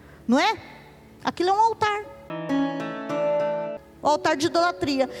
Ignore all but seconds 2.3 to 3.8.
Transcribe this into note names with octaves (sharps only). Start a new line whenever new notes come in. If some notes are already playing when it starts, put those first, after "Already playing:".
Already playing: E3 D#4
C#4
A3
E3 D4
A3